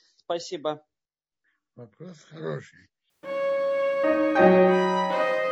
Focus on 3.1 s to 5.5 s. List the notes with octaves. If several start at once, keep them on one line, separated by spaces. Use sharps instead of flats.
C#5
D#4
F#3 D#5 G5
B5
C5 D#5